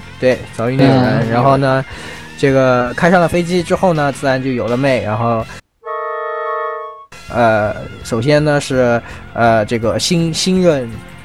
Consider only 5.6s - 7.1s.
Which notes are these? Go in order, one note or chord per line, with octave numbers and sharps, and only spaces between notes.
A4 A#4 D#5 E5 A5 C#6